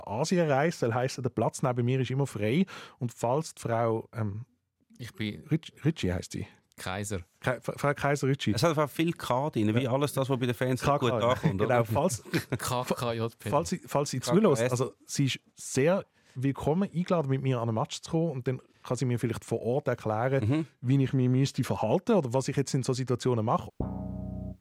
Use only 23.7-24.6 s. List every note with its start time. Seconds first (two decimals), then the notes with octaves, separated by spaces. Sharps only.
23.80 B1 F#2 G#3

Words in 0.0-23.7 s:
Asienreise. Das heisst, der Platz neben mir ist immer frei. Und falls die Frau ähm, ich bin Ritchie, Ritchie heisst die, Kaiser. Frau Kaiser Ritchie, Es hat einfach viel K drin, wie alles das, was bei den Fans gut ankommt. genau, falls, KKJP. falls sie, falls sie zulässt, also sie ist sehr willkommen eingeladen, mit mir an einen Match zu kommen und dann kann sie mir vielleicht vor Ort erklären, Mhm. wie ich mich müsste verhalten oder was ich jetzt in so Situationen mache